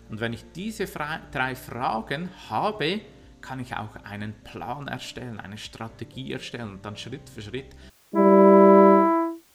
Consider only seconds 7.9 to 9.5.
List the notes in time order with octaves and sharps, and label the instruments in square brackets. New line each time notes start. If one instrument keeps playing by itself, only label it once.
[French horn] G3 [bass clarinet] E4